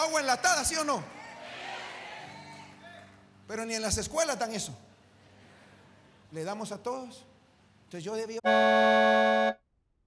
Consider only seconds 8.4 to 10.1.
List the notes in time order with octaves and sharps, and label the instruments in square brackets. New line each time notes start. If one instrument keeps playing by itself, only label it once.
[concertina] A3 C#5 F#5